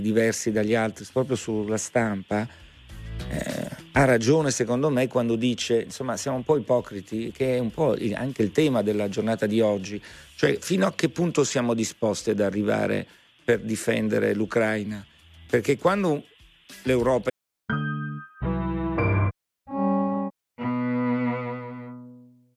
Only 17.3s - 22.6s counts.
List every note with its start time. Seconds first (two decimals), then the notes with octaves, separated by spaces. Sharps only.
17.70 D3 A3 D#6 G6
18.42 C2 E3 F#3
18.97 G#1 G2 A#2 D7
19.70 G3 C#4
20.59 B2 B3